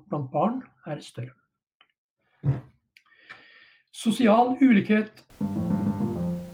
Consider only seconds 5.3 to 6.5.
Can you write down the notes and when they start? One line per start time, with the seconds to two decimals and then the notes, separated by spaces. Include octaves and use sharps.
5.41 G2
5.56 F2 A2
5.70 G2
5.79 A2
5.86 G2
6.00 G2 A#2
6.16 F2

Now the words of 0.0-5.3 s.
blant barn er større. Sosial ulikhet